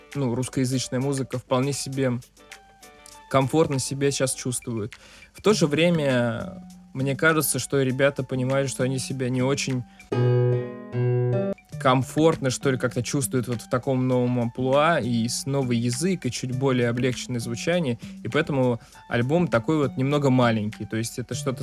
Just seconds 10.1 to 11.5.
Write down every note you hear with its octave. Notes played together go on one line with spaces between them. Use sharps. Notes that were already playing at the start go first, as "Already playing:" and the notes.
B2 G#4
G#3
B2
G3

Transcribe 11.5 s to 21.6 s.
комфортно, что ли, как-то чувствуют вот в таком новом амплуа, и с новый язык, и чуть более облегченное звучание, и поэтому альбом такой вот немного маленький, то есть это что-то